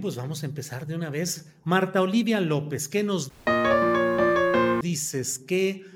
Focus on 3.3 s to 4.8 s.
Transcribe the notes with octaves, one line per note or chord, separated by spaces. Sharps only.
A#2 D#5
C#5
D5
F3
C#5
F3 D5
C#5
A#2 C5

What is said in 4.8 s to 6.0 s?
dices? ¿Qué,